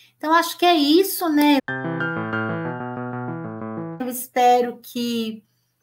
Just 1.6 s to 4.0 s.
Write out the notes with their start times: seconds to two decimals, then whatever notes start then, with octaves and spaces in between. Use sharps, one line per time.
1.68 C3 G6 A6
1.84 E3
2.00 E3 F6 G6
2.16 A2
2.33 A2 F6 G6
2.49 E3
2.65 B2
2.80 B2
2.97 B2
3.13 B2
3.28 E3
3.44 A2
3.61 A2
3.77 E3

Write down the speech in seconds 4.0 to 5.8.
Eu espero que